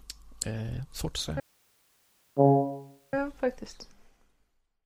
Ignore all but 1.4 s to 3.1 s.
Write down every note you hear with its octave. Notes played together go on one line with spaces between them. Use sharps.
C#3